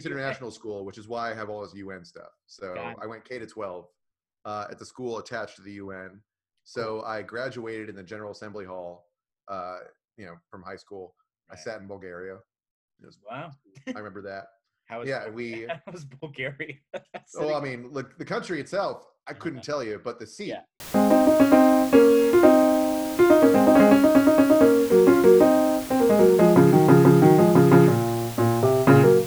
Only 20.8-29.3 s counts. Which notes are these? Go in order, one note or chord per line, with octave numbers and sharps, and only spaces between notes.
G#3 C4
C4 D#4
D#4
C#4
C4 D#4
A#3 C#4
F4
C4 D#4
F4
D#4
A#3 C#4
G#3 C4
C4 D#4
C#4
G#3 C4
C#4
D#4
C#4
D#4
C#4
D#4
A#3 C#4
F#3 A#3
C#4 F4
F#3 A#3
C4 D#4
C4
A#3
G#3
F#3 A#3
F3 G#3
C#3 F3
D#3 F#3
C#3 F3
C#3 F3
D#3 F#3
F3 G#3
C#3 F3
C#3 F3
A#2
A#2
C3
A#2 C#3
F#3 A#3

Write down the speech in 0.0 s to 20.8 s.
International School, which is why I have all this UN stuff. So I went K to 12 uh, at the school attached to the UN. So I graduated in the General Assembly Hall, uh, you know, from high school. I sat in Bulgaria. Was- Wow. I remember that. How was Yeah, Bul- we- How was Bulgaria? Oh, I mean, look, the country itself, I couldn't tell you, but the seat, Yeah.